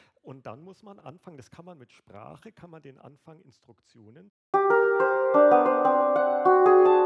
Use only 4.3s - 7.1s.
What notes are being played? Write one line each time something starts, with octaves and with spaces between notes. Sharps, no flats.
G4
A#4
C5
D4
B3
C5
C4
F#5
F#4
G#4
A5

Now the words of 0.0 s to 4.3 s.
und dann muss man anfangen, das kann man mit Sprache, kann man den anfangen, Instruktionen